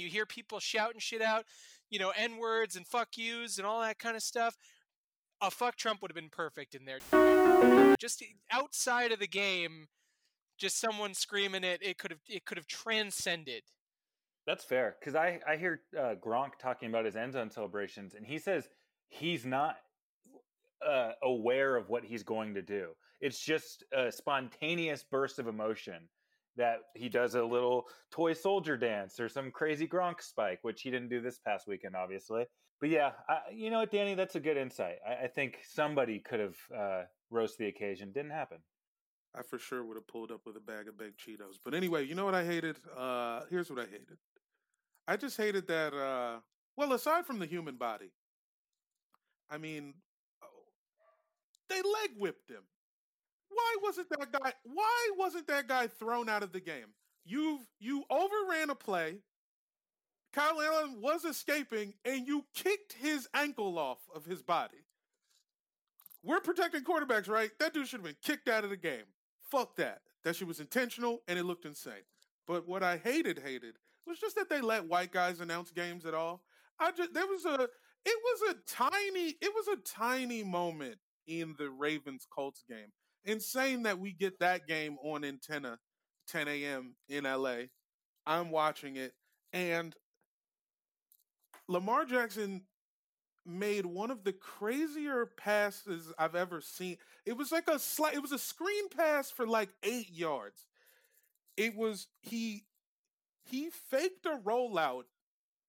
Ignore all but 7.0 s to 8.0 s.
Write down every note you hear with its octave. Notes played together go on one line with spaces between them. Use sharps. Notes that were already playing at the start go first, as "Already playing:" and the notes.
D#4 F#4
F4
B3
F#4
C#4 G4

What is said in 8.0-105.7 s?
Just outside of the game, just someone screaming it. It could have. It could have transcended. That's fair because I, I hear uh, Gronk talking about his end zone celebrations, and he says he's not uh, aware of what he's going to do. It's just a spontaneous burst of emotion that he does a little toy soldier dance or some crazy Gronk spike, which he didn't do this past weekend, obviously. But yeah, I, you know what, Danny, that's a good insight. I, I think somebody could have uh, rose the occasion. Didn't happen. I for sure would have pulled up with a bag of baked Cheetos. But anyway, you know what I hated? Uh here's what I hated. I just hated that uh well, aside from the human body, I mean they leg whipped him. Why wasn't that guy why wasn't that guy thrown out of the game? You've you overran a play. Kyle Allen was escaping and you kicked his ankle off of his body. We're protecting quarterbacks, right? That dude should have been kicked out of the game. Fuck that. That shit was intentional and it looked insane. But what I hated, hated was just that they let white guys announce games at all. I just there was a it was a tiny it was a tiny moment in the Ravens Colts game. Insane that we get that game on antenna 10 a.m. in LA. I'm watching it and Lamar Jackson made one of the crazier passes I've ever seen. It was like a slight, it was a screen pass for like eight yards. It was he he faked a rollout,